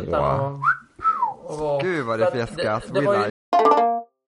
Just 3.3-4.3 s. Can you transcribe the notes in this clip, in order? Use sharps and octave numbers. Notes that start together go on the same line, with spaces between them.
F4
A3
D3
D4
A#3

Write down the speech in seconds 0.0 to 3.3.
utan att, att vara... Gud, vad det fjäskas. Det, like.